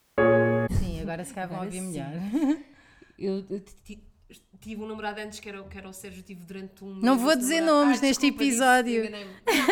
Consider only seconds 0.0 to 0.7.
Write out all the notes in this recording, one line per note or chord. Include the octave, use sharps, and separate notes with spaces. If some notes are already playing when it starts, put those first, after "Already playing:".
A#2 G#4 C#5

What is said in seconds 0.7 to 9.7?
Sim, agora se calhar vão ouvir sim. melhor. Eu, eu ti- ti- tive um namorado antes que era, o- que era o Sérgio, tive durante um Não vou dizer namorado. nomes Ah, neste episódio.